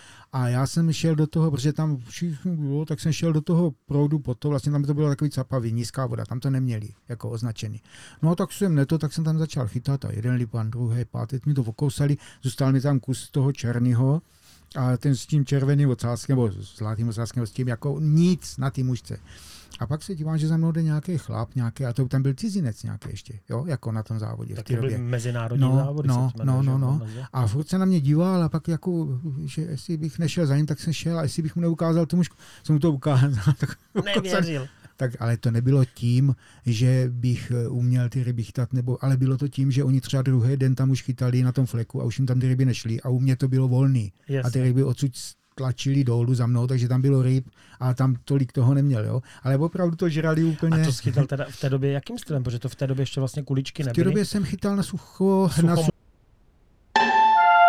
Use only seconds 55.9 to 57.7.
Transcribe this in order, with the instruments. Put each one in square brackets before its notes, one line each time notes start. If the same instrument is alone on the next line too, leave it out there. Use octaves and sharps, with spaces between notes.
[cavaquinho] A5
[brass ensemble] F5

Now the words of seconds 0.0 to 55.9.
A já jsem šel do toho, protože tam všichni bylo, tak jsem šel do toho proudu po to, vlastně tam to bylo takový capavý, nízká voda, tam to neměli jako označený. No a tak jsem neto, tak jsem tam začal chytat a jeden lipan, druhý, pátý, mi to okousali, zůstal mi tam kus toho černého, a ten s tím červeným ocáskem, nebo zlatým ocáskem, s tím jako nic na té mužce. A pak se dívám, že za mnou jde nějaký chlap, nějaký, a to tam byl cizinec nějaký ještě, jo, jako na tom závodě. Tak byly mezinárodní no, závody. No, no, no, no. A furt se na mě díval a pak jako, že jestli bych nešel za ním, tak jsem šel a jestli bych mu neukázal tomu, jsem mu to ukázal. tak, Nevěřil. Tak, ale to nebylo tím, že bych eh, uměl ty ryby chytat, nebo, ale bylo to tím, že oni třeba druhý den tam už chytali na tom fleku a už jim tam ty ryby nešly a u mě to bylo volný. Yes. A ty ryby odsud tlačili dolů za mnou, takže tam bylo ryb a tam tolik toho neměl, jo. Ale opravdu to žrali úplně. A to schytal teda v té době jakým stylem, protože to v té době ještě vlastně kuličky nebyly? V té době jsem chytal na sucho, sucho na sucho.